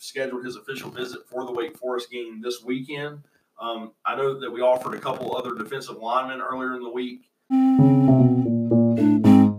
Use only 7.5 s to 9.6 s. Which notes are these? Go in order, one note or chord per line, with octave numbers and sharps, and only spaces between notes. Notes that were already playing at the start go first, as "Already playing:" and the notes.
Already playing: C4
C#3
C3
B2
A#2
A#2
A2 D4
G#2 C4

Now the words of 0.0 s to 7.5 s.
scheduled his official visit for the Wake Forest game this weekend. Um, I know that we offered a couple other defensive linemen earlier in the week